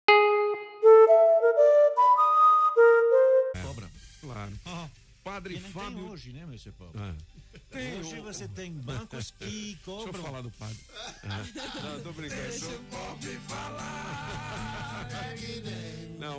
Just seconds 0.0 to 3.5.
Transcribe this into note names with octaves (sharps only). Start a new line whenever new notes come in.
G#4
A4
E5
A#4
D5
B5
D#6
A#4
C5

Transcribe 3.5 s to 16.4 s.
É. cobra. Claro. Ah, Padre Fábio. tem hoje, né, Monsieur Paulo? Ah. Hoje o- você tem bancos que Deixa eu cobram. falar do padre. Ah. Não, tô brincando. Não,